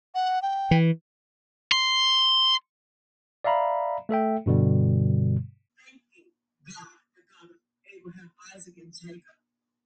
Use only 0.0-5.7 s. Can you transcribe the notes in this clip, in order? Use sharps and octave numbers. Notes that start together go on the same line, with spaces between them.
F#5
G5
E3
C6
D5 E5 F5 A#5 B5
A3 A4 E5 G5
G2 B2 D3 G3